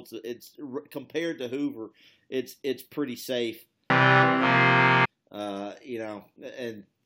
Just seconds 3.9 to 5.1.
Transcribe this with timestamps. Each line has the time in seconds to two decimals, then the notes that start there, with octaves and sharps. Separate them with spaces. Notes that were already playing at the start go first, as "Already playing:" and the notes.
Already playing: C3 E3 G3
4.40 C3 F3 A#3